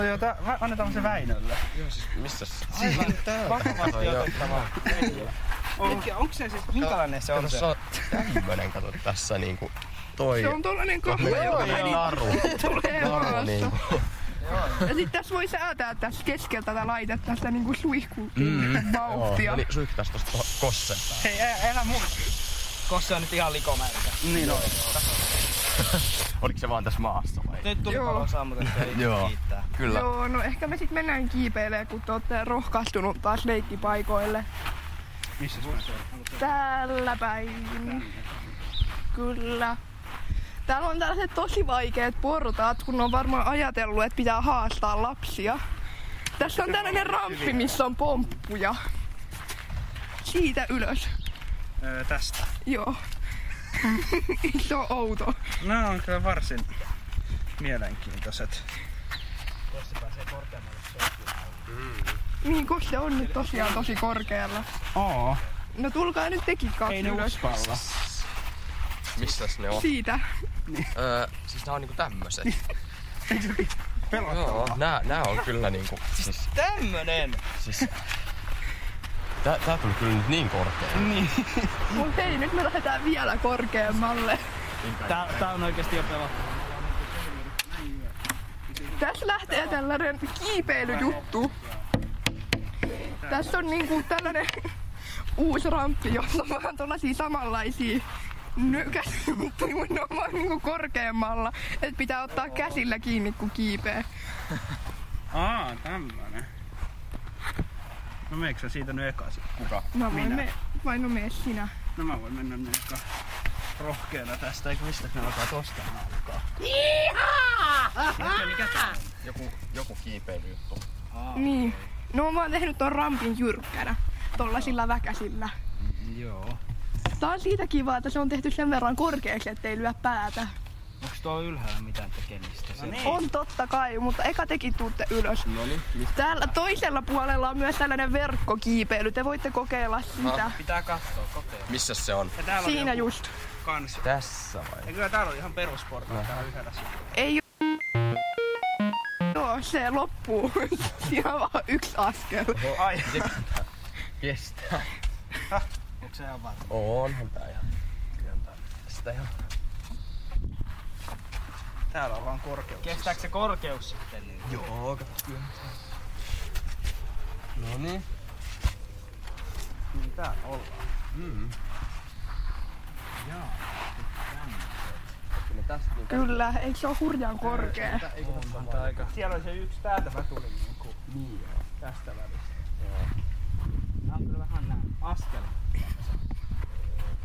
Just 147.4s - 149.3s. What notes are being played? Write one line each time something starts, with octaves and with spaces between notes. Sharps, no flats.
D#4
C7
A#2
F5
A#4
F#5
G#3
A#5
G#6
F3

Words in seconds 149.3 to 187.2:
oo, se loppuu. Siinä on vaan yksi askel. Ai. Kestää. Onko se ihan varma? Onhan tää ihan. Kyllä tää tästä ihan. Täällä on vaan korkeus. Kestääkö se korkeus sitten? Niin? Joo, kato kyllä. No niin. Niin täällä ollaan. Mm. Jaa. Kyllä tästä niin Kyllä, eikö se ole hurjan korkea? Onhan tää aika. Siellä on se yksi täältä mä tulin niinku. Niin joo. Tästä välistä. Joo. Tää on kyllä vähän nää askel.